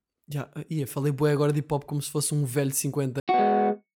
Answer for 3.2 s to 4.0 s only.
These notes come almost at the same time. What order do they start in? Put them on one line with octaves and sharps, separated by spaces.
F#4 B3 G#3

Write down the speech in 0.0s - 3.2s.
Yeah, ia, falei bué agora de hip hop como se fosse um velho de 50